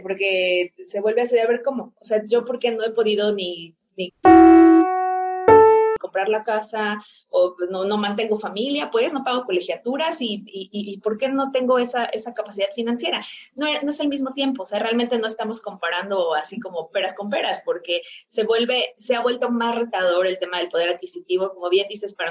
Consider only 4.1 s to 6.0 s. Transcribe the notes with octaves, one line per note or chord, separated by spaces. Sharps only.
E4 F#4
A4